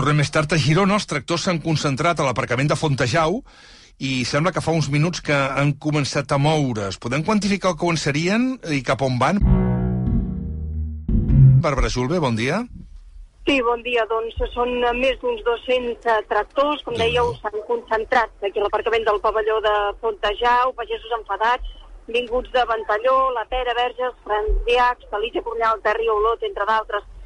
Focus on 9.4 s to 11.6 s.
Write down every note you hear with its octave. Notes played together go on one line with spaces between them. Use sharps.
B1
D#2
G1
C3 F3